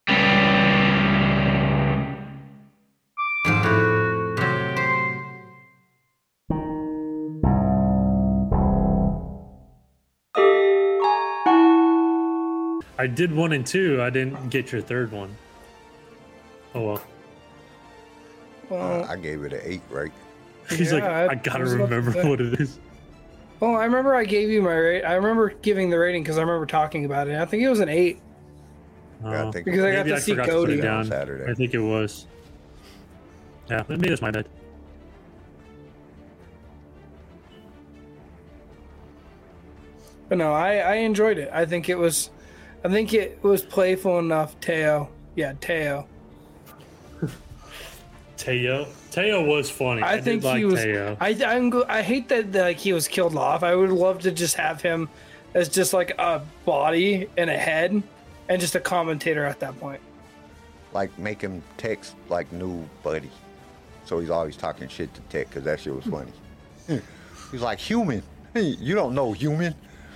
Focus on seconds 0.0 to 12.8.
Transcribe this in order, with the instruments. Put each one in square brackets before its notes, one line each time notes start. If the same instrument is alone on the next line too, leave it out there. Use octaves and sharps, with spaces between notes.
[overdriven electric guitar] C#2 G3
[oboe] D6
[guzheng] F2 G#2 F3
[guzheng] A2 A3 [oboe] F#4
[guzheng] C3 F#3 [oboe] G4
[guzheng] C5 [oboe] C6
[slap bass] D#3
C2 G#2
E1 C2
[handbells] G4 A4 D#5 F5 D#6
G#5 A#5 C#6
E4 F#5 A5 C#6